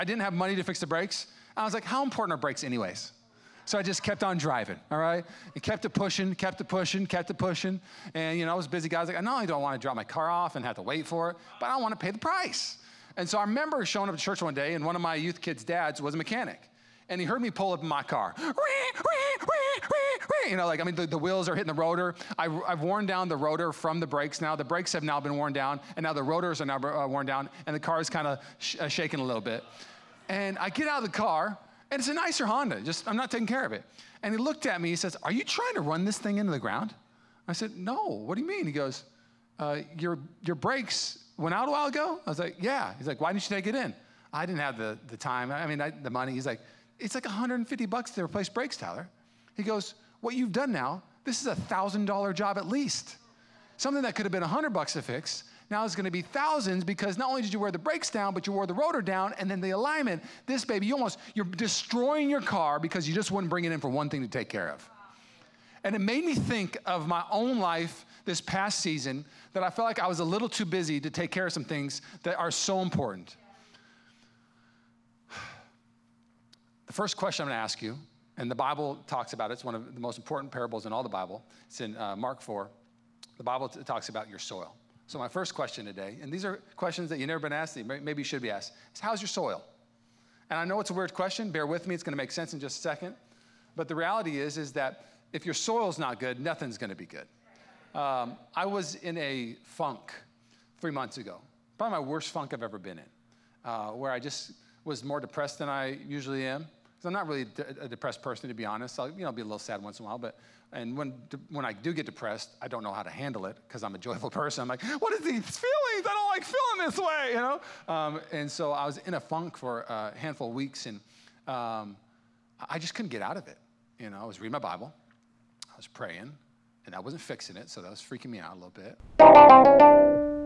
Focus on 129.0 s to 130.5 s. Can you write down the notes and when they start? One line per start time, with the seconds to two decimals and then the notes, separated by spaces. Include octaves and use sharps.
129.20 C3 E3 G3 D#4
129.35 D4
129.50 C4
129.65 C#4
129.80 D4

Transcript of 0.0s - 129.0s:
I didn't have money to fix the brakes. I was like, how important are brakes anyways? So I just kept on driving, all right? And kept it pushing, kept it pushing, kept it pushing. And, you know, I was busy guys like, I not only don't want to drop my car off and have to wait for it, but I want to pay the price. And so I remember showing up at church one day, and one of my youth kids' dads was a mechanic. And he heard me pull up in my car. You know, like, I mean, the, the wheels are hitting the rotor. I, have worn down the rotor from the brakes now. The brakes have now been worn down, and now the rotors are now uh, worn down, and the car is kind of sh- uh, shaking a little bit. And I get out of the car, and it's a nicer Honda, just I'm not taking care of it. And he looked at me, he says, Are you trying to run this thing into the ground? I said, No, what do you mean? He goes, uh, your, your brakes went out a while ago? I was like, Yeah. He's like, Why didn't you take it in? I didn't have the, the time, I mean, I, the money. He's like, It's like 150 bucks to replace brakes, Tyler. He goes, What you've done now, this is a $1,000 job at least. Something that could have been 100 bucks to fix now it's going to be thousands because not only did you wear the brakes down, but you wore the rotor down and then the alignment. This baby, you almost, you're destroying your car because you just wouldn't bring it in for one thing to take care of. And it made me think of my own life this past season that I felt like I was a little too busy to take care of some things that are so important. The first question I'm going to ask you, and the Bible talks about it, it's one of the most important parables in all the Bible. It's in uh, Mark 4. The Bible t- talks about your soil. So, my first question today, and these are questions that you've never been asked, maybe you should be asked, is how's your soil? And I know it's a weird question. Bear with me, it's going to make sense in just a second. But the reality is, is that if your soil's not good, nothing's going to be good. Um, I was in a funk three months ago, probably my worst funk I've ever been in, uh, where I just was more depressed than I usually am. Because I'm not really a depressed person, to be honest. I'll you know, be a little sad once in a while. But, and when, when I do get depressed, I don't know how to handle it because I'm a joyful person. I'm like, what are these feelings? I don't like feeling this way, you know? Um, and so I was in a funk for a handful of weeks, and um, I just couldn't get out of it. You know, I was reading my Bible, I was praying, and I wasn't fixing it, so that was freaking me out a little bit.